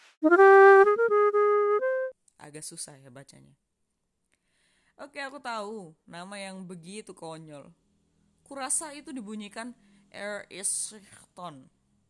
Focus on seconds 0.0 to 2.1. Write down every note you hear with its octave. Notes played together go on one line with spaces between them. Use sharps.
D#4
F4
G4
G#4
A#4
G#4
G#4
C5